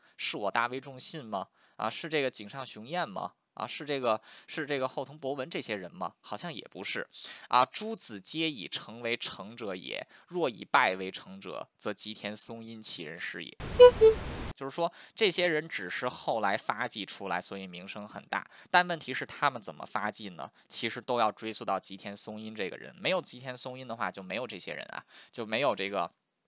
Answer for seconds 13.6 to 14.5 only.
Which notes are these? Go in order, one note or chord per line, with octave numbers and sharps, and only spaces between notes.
B4
A4